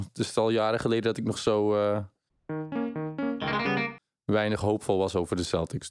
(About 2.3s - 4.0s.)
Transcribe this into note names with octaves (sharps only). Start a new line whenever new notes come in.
D#3
A#3 C#4
D#3
A#3 C#4
C#2 D#3
A#3
G#3
A#3
C#3 G3 B3
A#3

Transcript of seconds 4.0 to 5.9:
weinig hoopvol was over de Celtics.